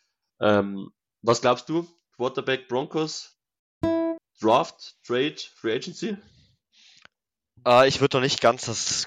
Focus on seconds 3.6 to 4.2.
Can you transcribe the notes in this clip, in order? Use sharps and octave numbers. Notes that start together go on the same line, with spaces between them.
E4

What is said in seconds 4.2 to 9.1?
Draft, Trade, Free Agency? Äh, ich würde noch nicht ganz das